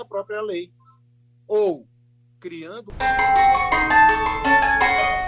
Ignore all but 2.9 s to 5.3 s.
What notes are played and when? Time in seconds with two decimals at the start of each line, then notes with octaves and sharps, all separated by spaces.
3.00 C4 C6
3.19 C6
3.36 F#4 C6
3.54 C#6
3.72 D#4 C6
3.90 A5
4.09 A4 C#6
4.26 C6
4.44 C#4 A5
4.62 G#5
4.81 F#4 C6
4.98 D#5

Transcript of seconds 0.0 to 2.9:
própria lei. Ou criando